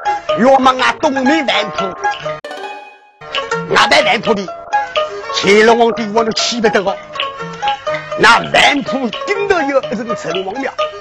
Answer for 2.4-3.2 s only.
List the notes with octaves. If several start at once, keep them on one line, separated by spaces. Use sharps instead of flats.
D5
F#5
G4
G#5